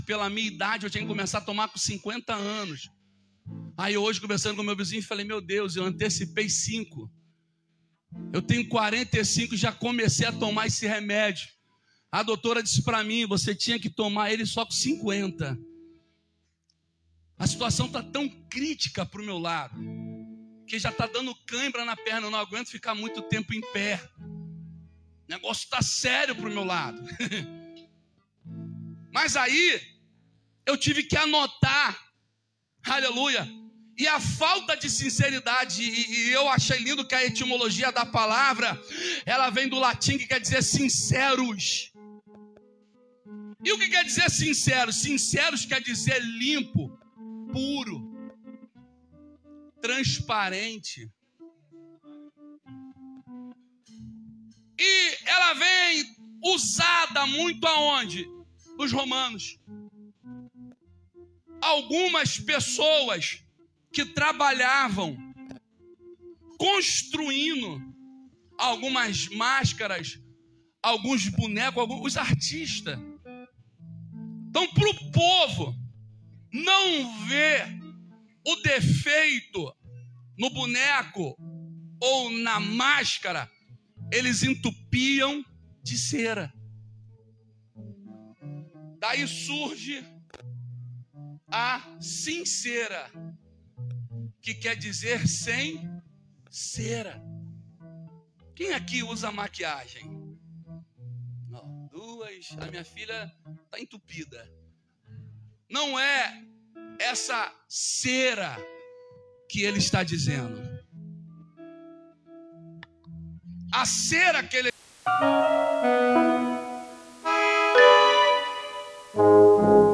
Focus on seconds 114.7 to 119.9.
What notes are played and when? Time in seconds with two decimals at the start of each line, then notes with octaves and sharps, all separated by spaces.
115.06 F#5 D6 F6
115.21 C#4 D#5 A#5 F6
115.42 E5
115.83 B3
116.16 E4 B4
117.25 E4 G#4
117.75 G#4 B4 D5 B5 A6
119.16 G#2 G#3
119.57 A1 F3 G#3